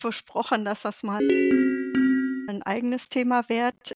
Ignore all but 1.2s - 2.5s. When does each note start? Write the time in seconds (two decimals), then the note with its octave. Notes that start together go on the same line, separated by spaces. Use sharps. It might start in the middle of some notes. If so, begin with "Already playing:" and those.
Already playing: C#4 G#4 C5
1.30 F#4
1.51 C4
1.95 C4